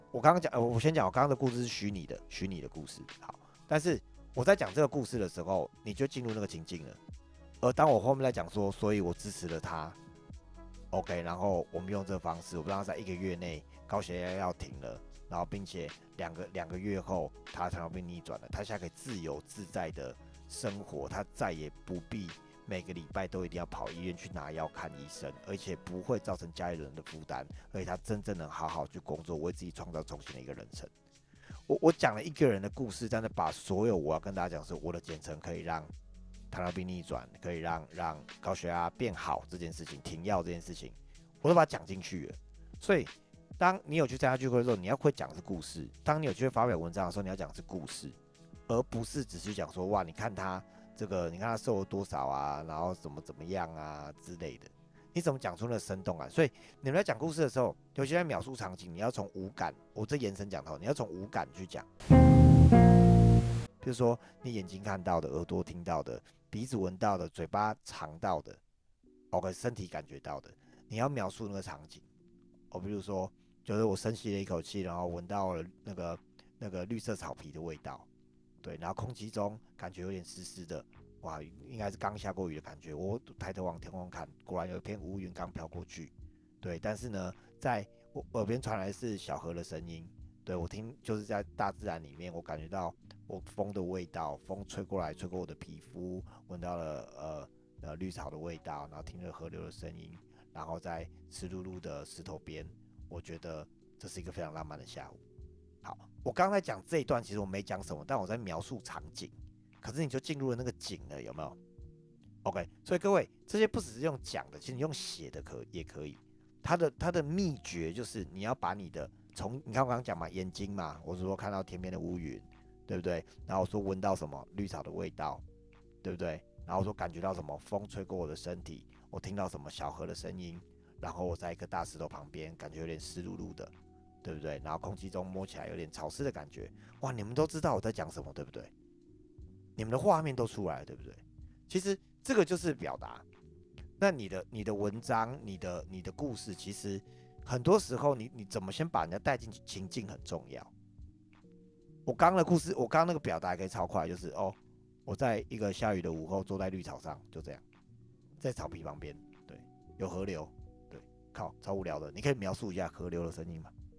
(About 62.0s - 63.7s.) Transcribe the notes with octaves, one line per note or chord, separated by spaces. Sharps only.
E1 D#2 C4
A#1 F3 A#3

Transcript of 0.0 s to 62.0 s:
我刚刚讲，呃，我先讲，我刚刚的故事是虚拟的，虚拟的故事。好，但是我在讲这个故事的时候，你就进入那个情境了。而当我后面在讲说，所以我支持了他，OK，然后我们用这个方式，我不知道在一个月内。高血压要停了，然后并且两个两个月后，他糖尿病逆转了，他现在可以自由自在的生活，他再也不必每个礼拜都一定要跑医院去拿药看医生，而且不会造成家里人的负担，而且他真正能好好去工作，为自己创造重新的一个人生。我我讲了一个人的故事，但是把所有我要跟大家讲是我的简称可以让糖尿病逆转，可以让让高血压变好这件事情，停药这件事情，我都把它讲进去了，所以。当你有去参加聚会的时候，你要会讲是故事；当你有去发表文章的时候，你要讲是故事，而不是只是讲说哇，你看他这个，你看他瘦了多少啊，然后怎么怎么样啊之类的。你怎么讲出那生动感？所以你们在讲故事的时候，尤其在描述场景，你要从五感，我这延伸讲头，你要从五感去讲。